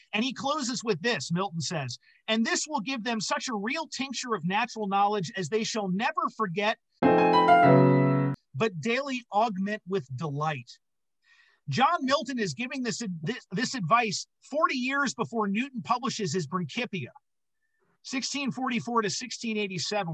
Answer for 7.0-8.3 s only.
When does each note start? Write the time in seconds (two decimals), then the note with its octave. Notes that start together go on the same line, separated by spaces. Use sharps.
7.02 F3 A3 C4 D#4 G#5
7.18 G#5
7.33 B5
7.48 F5
7.63 C#3 F#3 B3 E5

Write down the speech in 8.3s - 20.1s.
but daily augment with delight. John Milton is giving this, this, this advice 40 years before Newton publishes his Principia. 1644 to 1687.